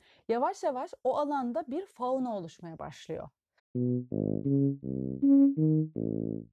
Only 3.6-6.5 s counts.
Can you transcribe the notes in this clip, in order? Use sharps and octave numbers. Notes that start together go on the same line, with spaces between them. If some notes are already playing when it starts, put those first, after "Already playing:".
B2
G#1
C#3
C2
C#4
D#3
A1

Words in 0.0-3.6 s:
Yavaş yavaş o alanda bir fauna oluşmaya başlıyor.